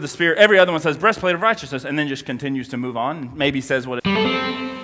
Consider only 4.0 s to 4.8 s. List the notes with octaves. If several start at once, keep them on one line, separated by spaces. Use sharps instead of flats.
G3
A4
C4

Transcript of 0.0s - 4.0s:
the Spirit. Every other one says breastplate of righteousness and then just continues to move on, maybe says what